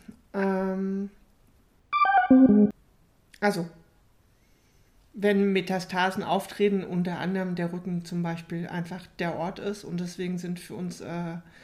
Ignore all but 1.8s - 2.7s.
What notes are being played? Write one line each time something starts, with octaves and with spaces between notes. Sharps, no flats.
D6
G5
F#5
C4
G#3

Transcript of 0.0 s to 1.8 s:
Ähm,